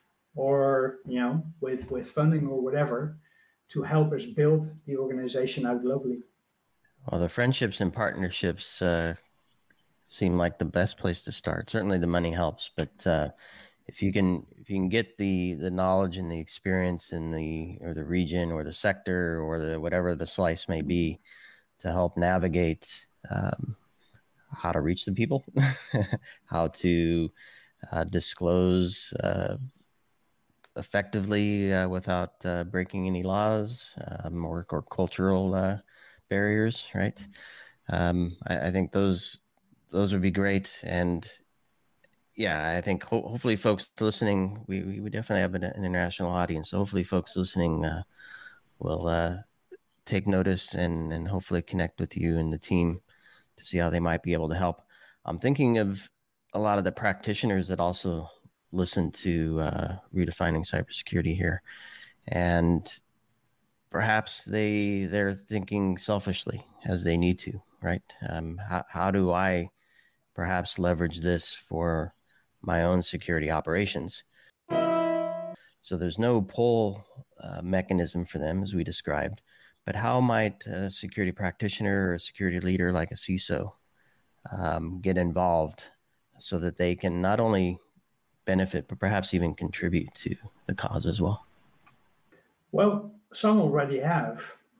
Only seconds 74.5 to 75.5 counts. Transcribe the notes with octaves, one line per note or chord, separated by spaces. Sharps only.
F3 E4 D#5 E5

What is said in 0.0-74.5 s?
or you know with with funding or whatever, to help us build the organization out globally. Well, the friendships and partnerships uh, seem like the best place to start. Certainly, the money helps, but uh, if you can if you can get the the knowledge and the experience in the or the region or the sector or the whatever the slice may be to help navigate um, how to reach the people, how to uh, disclose uh, effectively uh, without uh, breaking any laws um, or, or cultural uh, barriers, right? Um, I, I think those those would be great. And yeah, I think ho- hopefully folks listening, we, we definitely have an, an international audience. So hopefully folks listening uh, will take notice and, and hopefully connect with you and the team to see how they might be able to help. I'm thinking of a lot of the practitioners that also listen to uh, redefining cybersecurity here, and perhaps they they're thinking selfishly as they need to, right? Um, how how do I perhaps leverage this for my own security operations.